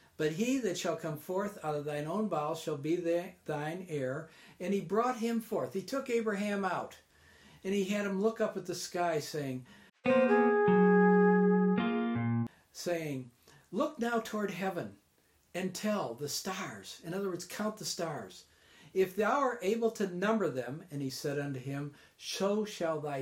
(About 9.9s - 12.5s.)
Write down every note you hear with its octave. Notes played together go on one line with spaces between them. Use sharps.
A#3 B3 C5
G#4
F#3
A#3 F4
A#2